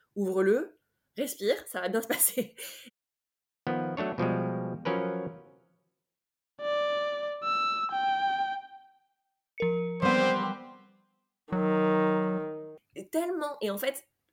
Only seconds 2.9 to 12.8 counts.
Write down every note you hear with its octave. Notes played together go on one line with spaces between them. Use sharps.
D#3 F3 B3
F#3 A3 D4 C#5
B2 F3 G3 G#3
F3 F#3 C#4 A#4 B4
D5
E6
G5
F3 A#4 C#7
G3 B3 C4 G4 C5
D#3 F#3